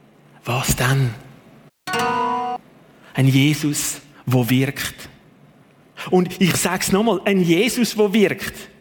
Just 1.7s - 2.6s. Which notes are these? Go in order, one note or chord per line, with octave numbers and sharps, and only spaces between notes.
F#4
A#3
B3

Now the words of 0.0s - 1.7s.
Was dann?